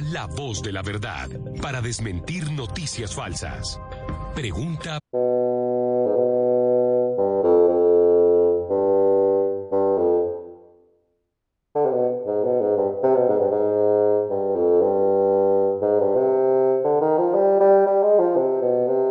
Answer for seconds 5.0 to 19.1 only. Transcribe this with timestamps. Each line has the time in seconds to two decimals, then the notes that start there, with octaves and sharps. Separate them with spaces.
5.14 B2
6.06 G#2
6.16 B2
7.18 G2
7.43 F2
7.69 F2
8.70 G2
9.72 G2
9.98 F2
11.75 D3
11.85 C3
11.92 B2
12.26 G#2
12.44 B2
12.60 G#2
12.77 G2
13.03 C3
13.16 B2
13.28 G#2
13.40 G2
13.51 G#2
14.30 G2
14.55 F2
14.81 G2
15.82 G#2
15.99 G2
16.17 C3
16.84 D3
17.01 D#3
17.18 F3
17.34 G3
17.60 G3
17.86 G3
18.03 G#3
18.19 F3
18.36 C3
18.62 B2
18.88 C3